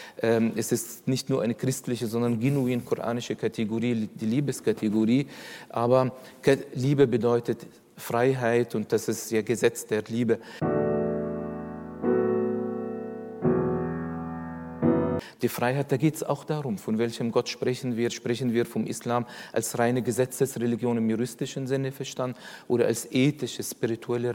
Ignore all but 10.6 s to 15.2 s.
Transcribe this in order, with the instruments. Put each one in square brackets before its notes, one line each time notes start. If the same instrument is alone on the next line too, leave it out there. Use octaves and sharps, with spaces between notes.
[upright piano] E2 B2 A3 D4 F#4
A2 F#3 B3 F#4 A4
E2 B2 F#3
F#2 E3 B3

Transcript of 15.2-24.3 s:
Die Freiheit, da geht es auch darum, von welchem Gott sprechen wir. Sprechen wir vom Islam als reine Gesetzesreligion im juristischen Sinne verstanden oder als ethische, spirituelle